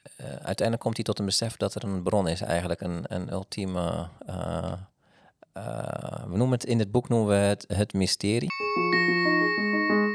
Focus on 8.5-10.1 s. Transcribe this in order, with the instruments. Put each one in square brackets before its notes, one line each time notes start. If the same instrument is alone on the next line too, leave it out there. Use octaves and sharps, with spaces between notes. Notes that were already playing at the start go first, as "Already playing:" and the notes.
Already playing: [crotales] C#6 C#7
[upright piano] G#4
F3
[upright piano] F3 [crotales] A#6
[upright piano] F3
D#4
G#4
G#3
D#4
G#3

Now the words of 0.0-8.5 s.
uiteindelijk komt hij tot een besef dat er een bron is, eigenlijk een, een ultieme. Eh, we noemen het in het boek noemen we het het mysterie.